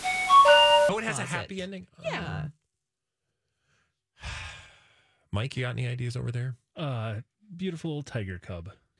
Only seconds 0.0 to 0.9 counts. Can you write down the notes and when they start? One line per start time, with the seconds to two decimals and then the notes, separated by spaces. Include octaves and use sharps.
0.03 F#5
0.29 C#6
0.45 D5 A#5 F#6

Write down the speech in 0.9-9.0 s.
Oh, it has a happy ending? Yeah. Mike, you got any ideas over there? Uh, beautiful little tiger cub.